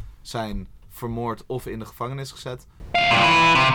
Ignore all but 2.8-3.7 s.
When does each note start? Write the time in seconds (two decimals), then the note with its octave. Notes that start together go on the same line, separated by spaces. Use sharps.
2.95 D2 F5
3.11 G2 A#2
3.23 E3
3.55 C3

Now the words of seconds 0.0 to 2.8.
zijn vermoord of in de gevangenis gezet.